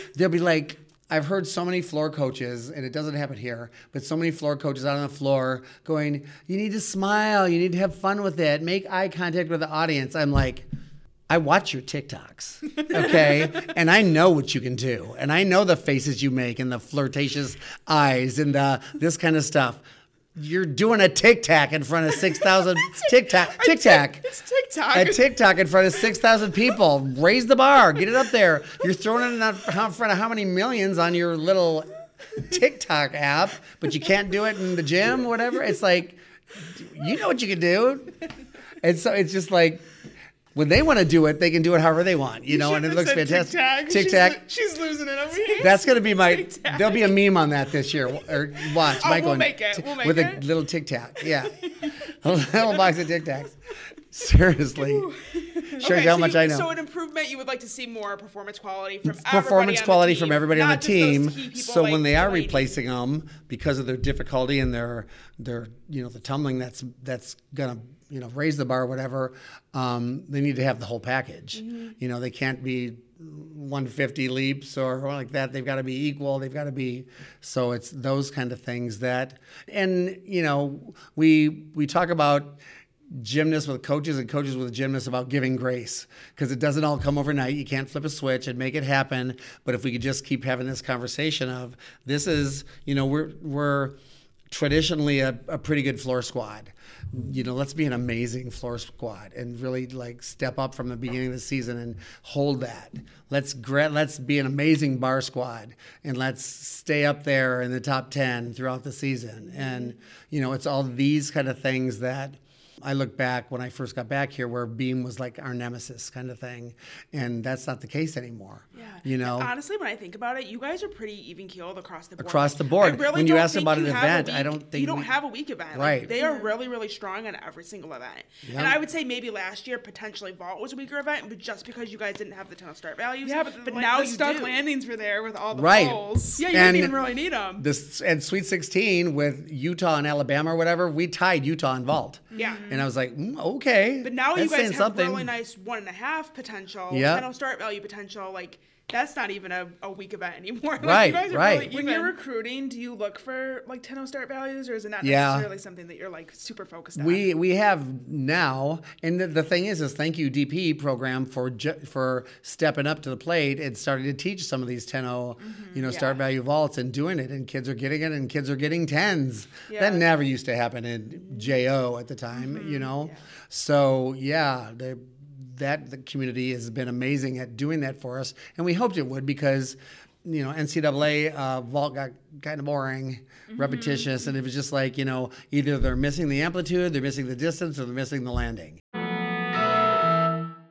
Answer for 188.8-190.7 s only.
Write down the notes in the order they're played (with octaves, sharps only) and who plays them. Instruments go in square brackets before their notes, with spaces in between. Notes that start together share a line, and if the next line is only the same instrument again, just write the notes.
[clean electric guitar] F3 F#3 A3 [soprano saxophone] B3
[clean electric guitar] B1 F#3 A3 [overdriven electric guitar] A#4 E5 [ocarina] E6
[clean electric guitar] E3